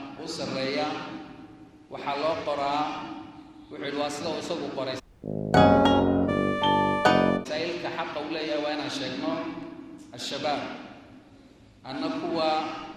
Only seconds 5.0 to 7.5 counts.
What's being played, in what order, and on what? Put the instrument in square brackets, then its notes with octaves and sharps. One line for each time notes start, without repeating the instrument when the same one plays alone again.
[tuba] G#1
[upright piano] F#1 C2 D#5 [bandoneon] C#4 [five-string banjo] G#4 F#5
[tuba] F#2 [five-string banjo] A#4
[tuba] G1 [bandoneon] D5
[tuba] G1 [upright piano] A5 G7
[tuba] F#1 [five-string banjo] D#4 B4 F#5